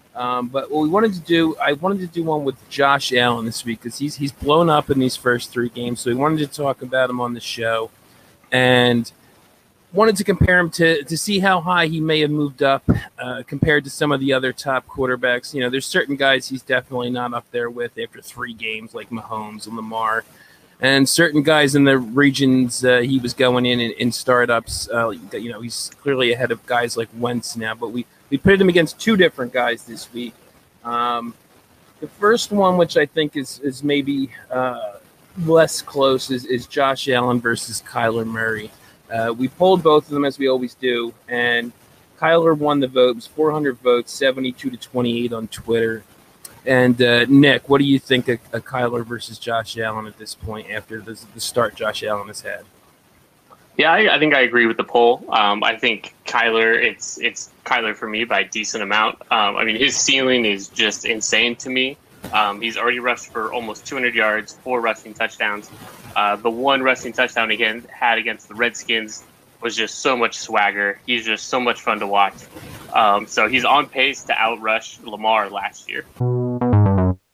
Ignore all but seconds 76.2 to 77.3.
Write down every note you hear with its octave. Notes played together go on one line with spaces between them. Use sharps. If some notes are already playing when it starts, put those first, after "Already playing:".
Already playing: B2
B2
G#2
G2
F#2